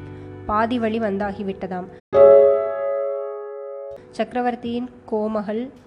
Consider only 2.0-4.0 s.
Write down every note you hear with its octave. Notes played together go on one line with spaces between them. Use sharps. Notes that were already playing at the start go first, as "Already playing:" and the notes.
G#4 C#5 E5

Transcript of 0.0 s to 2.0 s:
பாதி வழி வந்தாகிவிட்டதாம்.